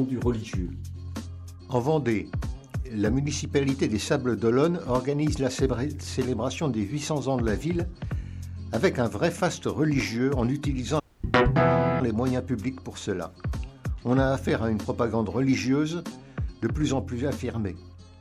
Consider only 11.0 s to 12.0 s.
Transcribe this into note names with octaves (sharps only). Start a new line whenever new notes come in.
A2
B2
C3
F2 E3 B3 E4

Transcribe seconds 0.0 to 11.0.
du religieux. En Vendée, la municipalité des Sables d'Olonne organise la célébration des 800 ans de la ville avec un vrai faste religieux en utilisant